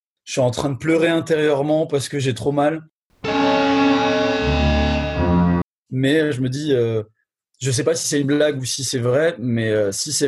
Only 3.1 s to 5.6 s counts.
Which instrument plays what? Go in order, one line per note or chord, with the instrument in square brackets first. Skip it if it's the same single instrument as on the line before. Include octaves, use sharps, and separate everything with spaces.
[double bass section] C#4 [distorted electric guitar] A4 D#5
[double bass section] D2
F2